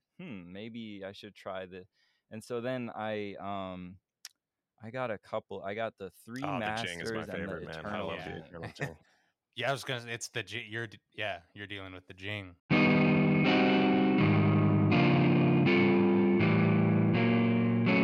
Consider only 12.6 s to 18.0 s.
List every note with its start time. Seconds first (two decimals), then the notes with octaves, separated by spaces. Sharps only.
12.71 D#3 G3 B3 D#4
13.45 G3 C4 D#4 F#4
14.18 G#2 D#3 G3
14.92 C#3 F3 A#3 D4 F4
15.66 G3 C4 F4 A4
16.39 A2 E3 G3
17.14 A#2 F#3 A#3
17.86 F#3 A3 C#4